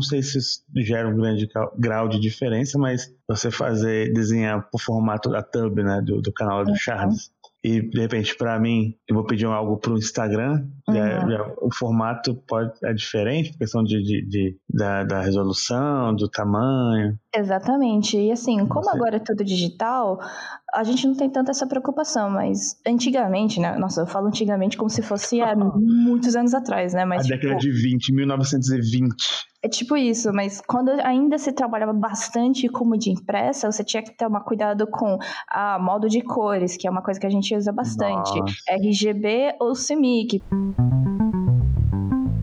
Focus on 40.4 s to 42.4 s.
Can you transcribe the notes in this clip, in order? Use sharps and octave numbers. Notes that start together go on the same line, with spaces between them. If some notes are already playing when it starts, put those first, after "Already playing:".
G3
B2
C3
G3
A3
F#3
B2
C2
D1
G2
C4
A1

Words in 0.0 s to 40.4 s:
sei se isso gera um grande grau de diferença, mas você fazer, desenhar por formato da thumb, né, do, do canal do uhum. Charles, e de repente para mim eu vou pedir algo para o Instagram uhum. já, já, o formato pode é diferente questão de, de, de da, da, resolução do tamanho exatamente e assim como agora é tudo digital a gente não tem tanta essa preocupação mas antigamente né nossa eu falo antigamente como se fosse há muitos anos atrás né mas a tipo, década de 20 1920 é tipo isso, mas quando ainda se trabalhava bastante como de impressa, você tinha que tomar cuidado com a modo de cores, que é uma coisa que a gente usa bastante. Nossa. RGB ou CMYK,